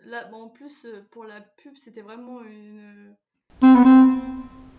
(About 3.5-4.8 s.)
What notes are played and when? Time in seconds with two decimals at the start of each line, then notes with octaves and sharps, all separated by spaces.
3.63 C4
3.75 B3
3.85 C4